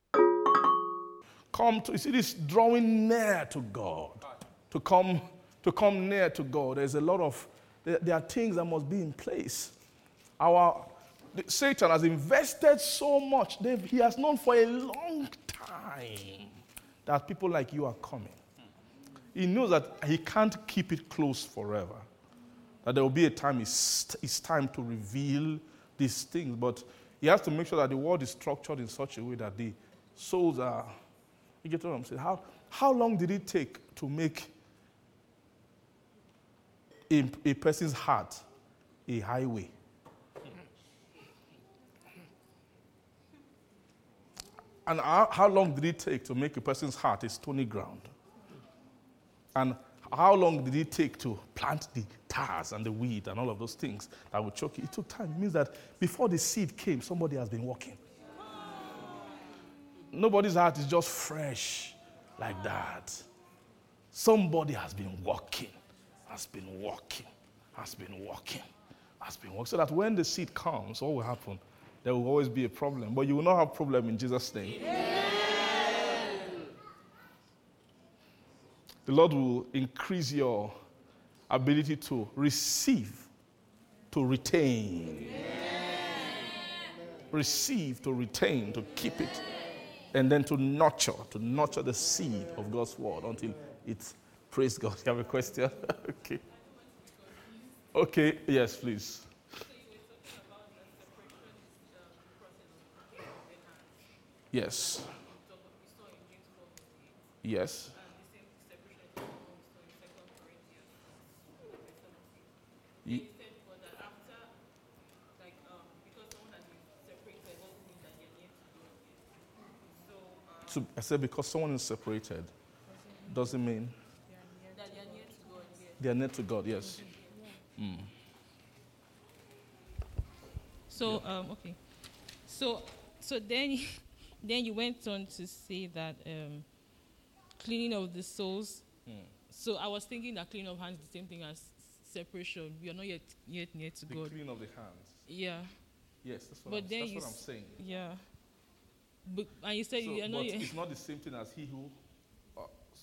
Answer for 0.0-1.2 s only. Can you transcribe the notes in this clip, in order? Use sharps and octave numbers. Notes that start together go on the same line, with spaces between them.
F4 G#4 C#5 D#6
C#6
D#6
C#6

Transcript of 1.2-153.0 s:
come to, you see, this drawing near to God, to come, to come near to God. There's a lot of, there, there are things that must be in place. Our, Satan has invested so much, he has known for a long time that people like you are coming. He knows that he can't keep it close forever. That there will be a time it's, it's time to reveal these things. But he has to make sure that the world is structured in such a way that the souls are. You get what I'm saying? How, how long did it take to make a, a person's heart a highway? And how, how long did it take to make a person's heart a stony ground? And how long did it take to plant the tares and the weed and all of those things that would choke you? It took time. It means that before the seed came, somebody has been working. Nobody's heart is just fresh like that. Somebody has been working, has been working, has been working, has been working. So that when the seed comes, what will happen? There will always be a problem. But you will not have problem in Jesus' name. The Lord will increase your ability to receive, to retain. receive, to retain, to keep it, and then to nurture, to nurture the seed of God's word until it's praise God. You have a question? okay. Okay, yes, please. Yes. Yes. Ye- So I said because someone is separated doesn't mean they are near to God. Yes. Hmm. So um, okay, so so then then you went on to say that um, cleaning of the souls. Hmm. So I was thinking that cleaning of hands is the same thing as separation. We are not yet yet near to The God. clean of the hands. Yeah, Yes, that's what, But I'm, then that's what I'm saying. yeah. But and you said So, you are not but yet. it's not the same thing as he who. Uh,